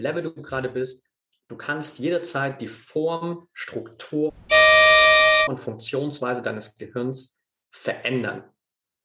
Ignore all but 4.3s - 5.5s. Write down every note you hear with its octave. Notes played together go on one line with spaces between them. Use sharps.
D#5 D6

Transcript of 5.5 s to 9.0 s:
und Funktionsweise deines Gehirns verändern.